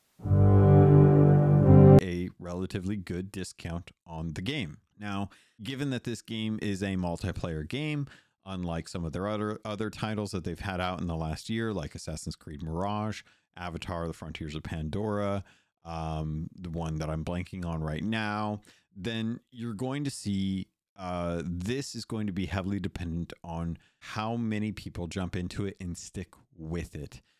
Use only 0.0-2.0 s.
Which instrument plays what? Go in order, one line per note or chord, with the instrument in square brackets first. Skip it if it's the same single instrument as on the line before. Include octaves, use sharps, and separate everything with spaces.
[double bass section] G1 G2 D3
G2 D3 G3 C4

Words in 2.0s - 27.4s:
a relatively good discount on the game. Now, given that this game is a multiplayer game, unlike some of their other other titles that they've had out in the last year, like Assassin's Creed Mirage, Avatar: The Frontiers of Pandora, um, the one that I'm blanking on right now, then you're going to see uh, this is going to be heavily dependent on how many people jump into it and stick with it.